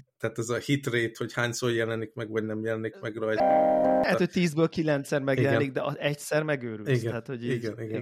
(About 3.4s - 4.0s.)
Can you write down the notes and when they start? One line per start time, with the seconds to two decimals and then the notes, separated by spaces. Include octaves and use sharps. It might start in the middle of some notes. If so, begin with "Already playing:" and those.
Already playing: G3 C4 D#5 F5 G5
3.49 D#3
3.82 G3 C4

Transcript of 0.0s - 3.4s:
Tehát az a hit rate, hogy hányszor jelenik meg, vagy nem jelenik meg rajta.